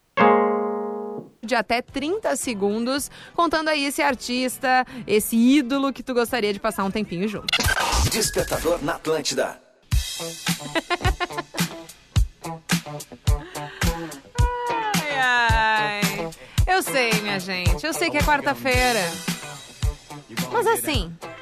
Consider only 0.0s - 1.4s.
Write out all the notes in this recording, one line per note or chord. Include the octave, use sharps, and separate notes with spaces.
G#3 A#3 C5 C#5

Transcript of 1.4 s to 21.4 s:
de até 30 segundos, contando aí esse artista, esse ídolo que tu gostaria de passar um tempinho junto. Despertador na Atlântida. Ai, ai. Eu sei, minha gente. Eu sei que é quarta-feira. Mas assim,